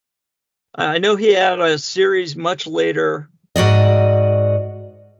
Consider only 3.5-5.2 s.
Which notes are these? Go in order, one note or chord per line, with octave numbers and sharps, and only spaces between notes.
G#2 F#4 D5 D#5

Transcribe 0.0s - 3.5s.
I know he had a series much later